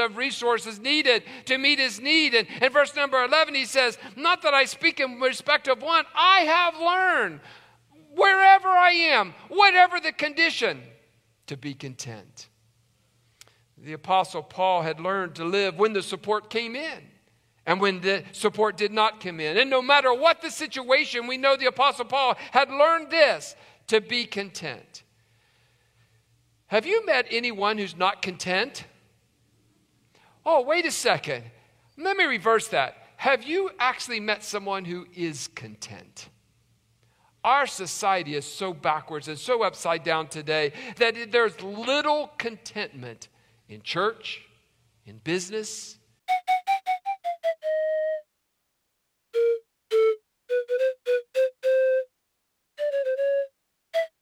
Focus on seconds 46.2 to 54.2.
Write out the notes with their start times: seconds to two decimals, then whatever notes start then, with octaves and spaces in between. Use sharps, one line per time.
46.29 F#5
46.48 F#5
46.68 G5
46.87 F#5
47.06 G5
47.24 F5
47.44 E5
47.63 D#5
49.34 A#4
49.92 A4
50.50 B4
50.69 B4
50.79 C5
51.07 B4
51.35 C5
51.64 C5
52.79 D5
52.92 C#5
53.05 C5
53.17 C#5
53.94 E5